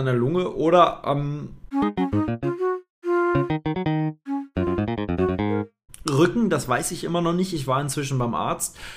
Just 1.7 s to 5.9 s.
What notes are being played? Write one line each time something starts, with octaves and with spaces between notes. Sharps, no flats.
C#4
G#3 D#4
F#3 C#4
G#2 D#4
A#2
C#3 F4
F#4
F4
C#3
D#3
D#3
F#3
D#3
C#4
F#2 F4
F#2
G#2
A#2
G#2
F2
F#2 F#4
F#2
G#2
A#4